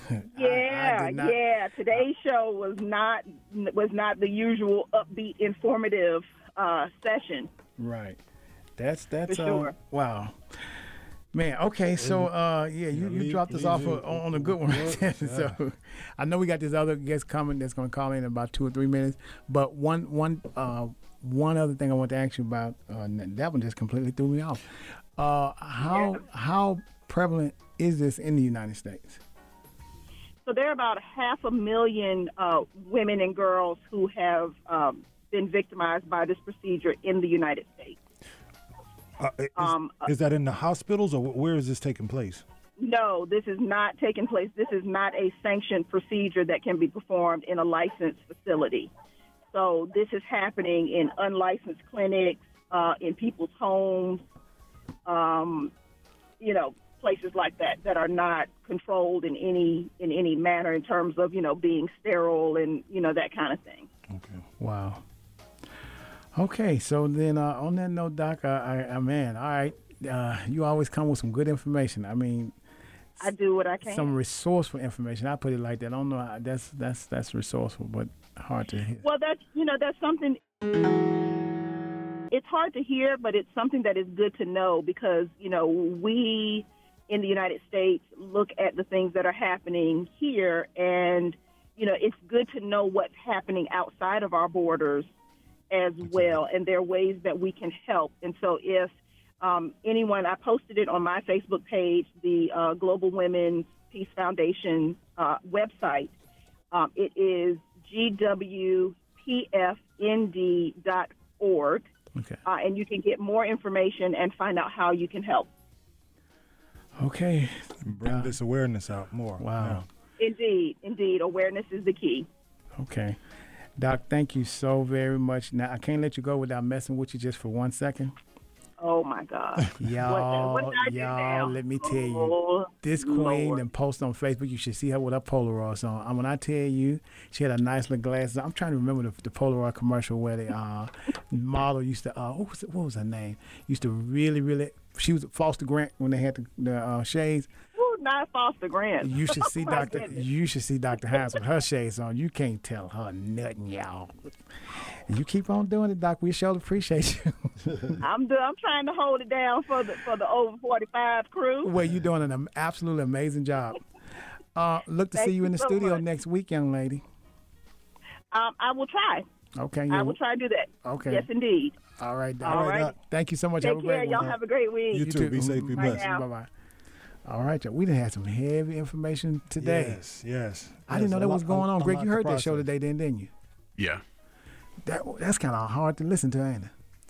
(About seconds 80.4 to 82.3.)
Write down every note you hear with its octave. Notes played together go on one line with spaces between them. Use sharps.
G#3
E3
F#3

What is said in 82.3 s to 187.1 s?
It's hard to hear, but it's something that is good to know because you know we in the United States look at the things that are happening here, and you know it's good to know what's happening outside of our borders as well, and there are ways that we can help. And so if um, anyone, I posted it on my Facebook page, the uh, Global Women's Peace Foundation uh, website. Um, it is gwpfnd.org, Okay. uh, and you can get more information and find out how you can help. Okay. Bring this awareness out more. Wow. Indeed, indeed, awareness is the key. Okay. Doc, thank you so very much. Now I can't let you go without messing with you just for one second. Oh my God! Y'all, what, what did I do y'all, let me tell you. Oh, This queen Lord. and post on Facebook. You should see her with her Polaroids on. And when I tell you, she had a nice little glasses. I'm trying to remember the, the Polaroid commercial where the uh, model used to. Uh, what was it, what was her name? Used to really, really. She was Foster Grant when they had the, the uh, shades. Ooh, not Foster Grant. You should see Oh, Doctor. goodness. You should see Doctor Hines with her shades on. You can't tell her nothing, y'all. You keep on doing it, Doc. We sure appreciate you. I'm do, I'm trying to hold it down for the for the over 45 crew. well, you're doing an absolutely amazing job. Uh, look to Thank see you in the so studio much. next week, young lady. Um, I will try. Okay. I will try to do that. Okay. Yes, indeed. All right, Doc. All right. Thank you so much. Take have a great care. Y'all have a great week. You too. Be safe. Be Bye blessed. now. Bye bye. All right, y'all. we done had some heavy information today. Yes. Yes. I didn't know that lot- was going on. a Greg, you heard that show today, didn't, didn't you? Yeah. that that's kind of hard to listen to, ain't it?